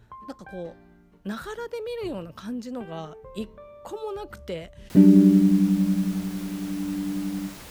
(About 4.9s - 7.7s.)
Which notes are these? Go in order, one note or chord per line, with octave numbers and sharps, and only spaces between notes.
F#3 G3 D4